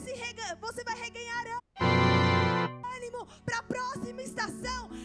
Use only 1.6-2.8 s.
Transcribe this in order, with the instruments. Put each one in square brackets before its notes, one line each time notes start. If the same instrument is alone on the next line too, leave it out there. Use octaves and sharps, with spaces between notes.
[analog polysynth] F#2 [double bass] B2 [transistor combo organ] F3 A4 B4 [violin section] D5 G5 C6